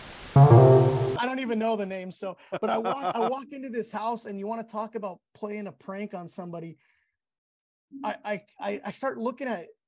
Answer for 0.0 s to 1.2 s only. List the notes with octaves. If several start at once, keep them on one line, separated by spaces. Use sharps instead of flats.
C#3
D3
A#2
C3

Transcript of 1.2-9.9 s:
I, don't even know the name. So, but I walk, I walk into this house and you want to talk about playing a prank on somebody. I, I, I, I start looking at